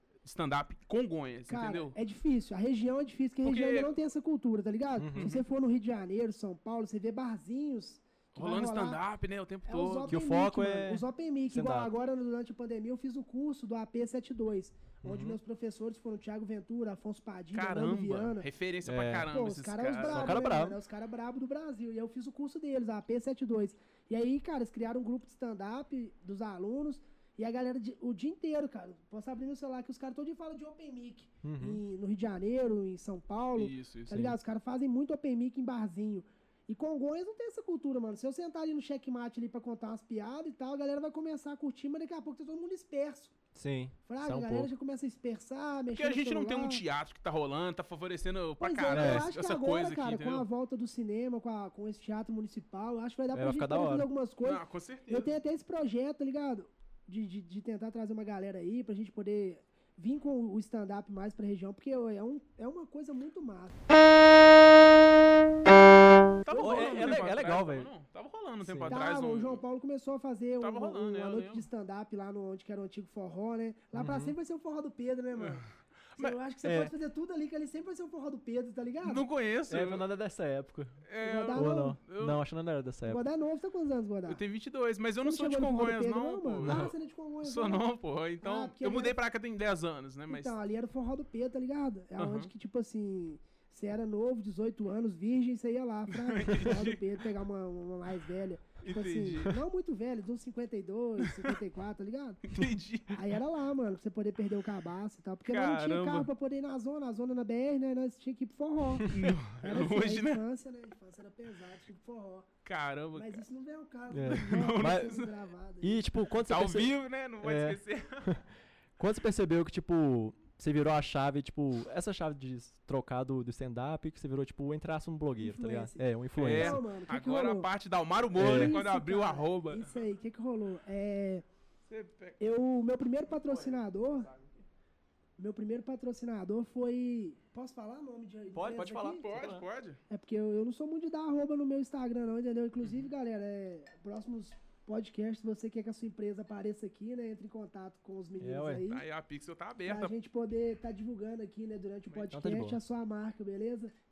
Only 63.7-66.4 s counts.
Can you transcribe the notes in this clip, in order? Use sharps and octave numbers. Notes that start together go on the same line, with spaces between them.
D#4
G3